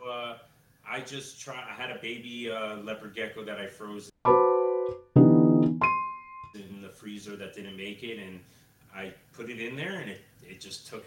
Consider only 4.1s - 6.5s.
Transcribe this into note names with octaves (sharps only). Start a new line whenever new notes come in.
F#4 B4 C5 A5 B5 D6
D3 E3 B3 D#4 G4
C6 D#7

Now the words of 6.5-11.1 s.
in the freezer that didn't make it, and I put it in there, and it, it just took